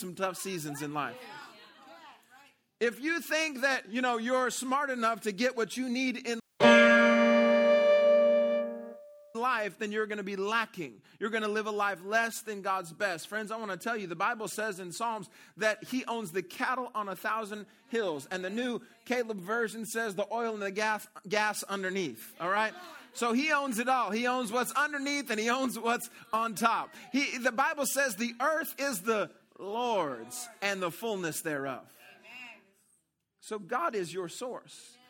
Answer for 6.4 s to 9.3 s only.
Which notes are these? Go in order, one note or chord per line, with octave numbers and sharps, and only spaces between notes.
G#3 A#3 D5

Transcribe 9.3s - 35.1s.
life, then you're going to be lacking. You're going to live a life less than God's best. Friends, I want to tell you, the Bible says in Psalms that he owns the cattle on a thousand hills. And the new Caleb version says the oil and the gas, gas underneath. All right? So he owns it all. He owns what's underneath and he owns what's on top. He, the Bible says the earth is the Lord's and the fullness thereof. So God is your source.